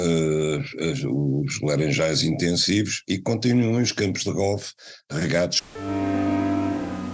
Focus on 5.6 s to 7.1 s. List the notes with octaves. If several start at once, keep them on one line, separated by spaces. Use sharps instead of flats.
G2 A4
D#4
C4
B3
D#4
E4
D#4
C4
F#2 C4
B3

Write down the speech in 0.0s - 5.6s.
uh, os laranjais intensivos e continuam os campos de golfe regados